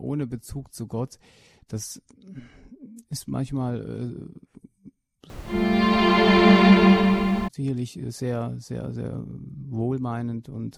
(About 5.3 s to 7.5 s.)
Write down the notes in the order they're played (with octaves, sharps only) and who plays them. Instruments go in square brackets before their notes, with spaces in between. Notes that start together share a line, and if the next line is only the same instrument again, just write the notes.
[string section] G3 A3 F4